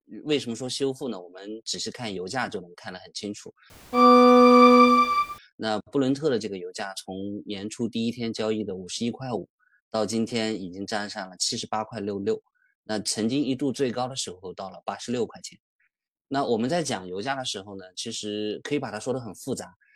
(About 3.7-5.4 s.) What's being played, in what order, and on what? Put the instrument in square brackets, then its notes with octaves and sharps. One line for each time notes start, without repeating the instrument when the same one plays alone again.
[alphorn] B3 [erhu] D6